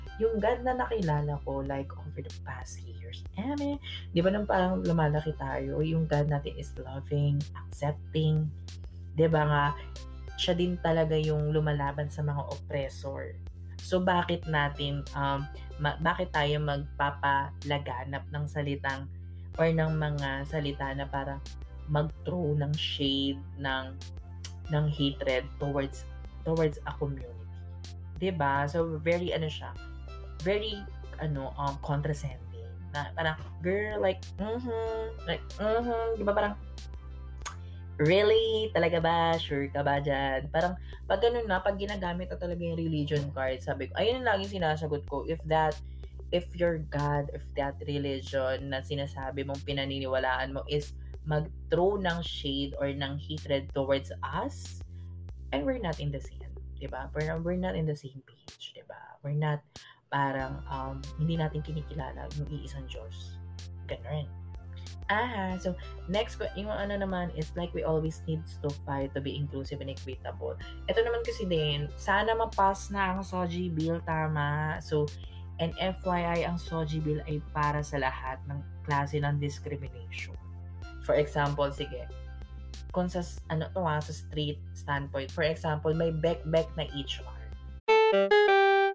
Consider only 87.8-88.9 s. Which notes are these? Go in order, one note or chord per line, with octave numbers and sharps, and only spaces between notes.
A4
G3
G#4
G4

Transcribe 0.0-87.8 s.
yung God na nakilala ko like over the past years, eh, 'di ba nang parang lumalaki tayo, yung God natin is loving, accepting, 'di ba nga? Siya din talaga yung lumalaban sa mga oppressor. So bakit natin um ma- bakit tayo magpapalaganap ng salitang or ng mga salita na para mag-throw ng shade ng ng hatred towards towards a community. 'Di ba? So very ano siya, very ano um condescending. Na parang girl like mhm like mhm, 'di ba parang Really? Talaga ba? Sure ka ba dyan? Parang, pag ganun na, pag ginagamit na talaga yung religion card, sabi ko, ayun ang laging sinasagot ko, if that, if your God, if that religion na sinasabi mong pinaniniwalaan mo is mag-throw ng shade or ng hatred towards us, and we're not in the same, di ba? We're, we're not in the same page, di ba? We're not, parang, um, hindi natin kinikilala yung iisang Diyos. Ganun. Aha, so next ko, yung ano naman is like we always needs to fight to be inclusive and equitable. Ito naman kasi din, sana mapas na ang SOGI bill, tama. So, and FYI, ang SOGI bill ay para sa lahat ng klase ng discrimination. For example, sige, kung sa, ano to ha, sa street standpoint, for example, may back-back na HR.